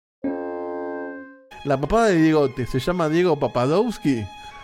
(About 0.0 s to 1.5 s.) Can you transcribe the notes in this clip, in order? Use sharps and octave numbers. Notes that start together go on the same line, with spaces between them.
F2 C#4 C5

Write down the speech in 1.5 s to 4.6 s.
La papada de Diegote se llama Diego Papadowski.